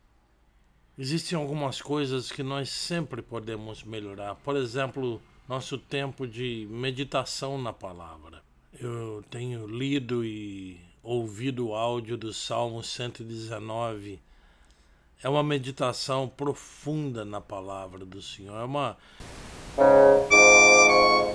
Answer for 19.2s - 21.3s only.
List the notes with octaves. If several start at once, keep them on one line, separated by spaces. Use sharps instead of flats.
G#2 C#3
F2 G#2 D6
C#6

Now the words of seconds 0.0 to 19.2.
Existem algumas coisas que nós sempre podemos melhorar, por exemplo, nosso tempo de meditação na palavra. Eu tenho lido e ouvido o áudio do Salmo 119. É uma meditação profunda na palavra do Senhor. É uma